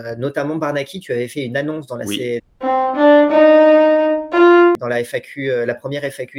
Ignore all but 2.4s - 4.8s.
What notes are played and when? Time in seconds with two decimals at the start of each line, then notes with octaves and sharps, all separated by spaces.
2.61 C4
2.95 D4
3.30 D#4
4.32 F4